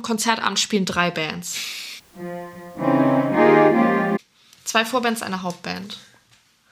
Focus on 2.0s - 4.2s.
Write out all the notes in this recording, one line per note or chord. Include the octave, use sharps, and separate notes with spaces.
F3
C#3 E3 C4 C#4 D#4
D#3 A#3 D#4 F4 G4 G#4
F3 G#3 A#3 C#4 F4 G4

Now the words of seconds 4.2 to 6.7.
Zwei Vorbands, eine Hauptband.